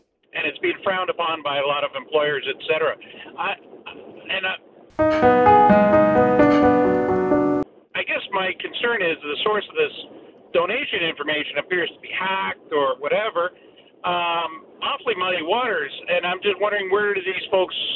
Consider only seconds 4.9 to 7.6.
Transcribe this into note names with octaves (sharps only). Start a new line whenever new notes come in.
D#4
B3
G#4
G#3
D#4
B3
D4
B3
F#3
F#3
D4